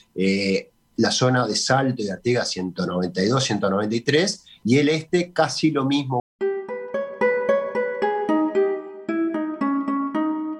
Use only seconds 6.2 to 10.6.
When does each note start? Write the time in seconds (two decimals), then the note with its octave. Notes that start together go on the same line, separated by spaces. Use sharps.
6.41 G4
6.68 B4
6.94 C#5
7.21 B4
7.49 C#5
7.75 B4
8.02 G#4
8.29 D#4
8.55 G4
9.09 E4
9.34 D#4
9.61 C#4
9.88 C#4
10.15 D#4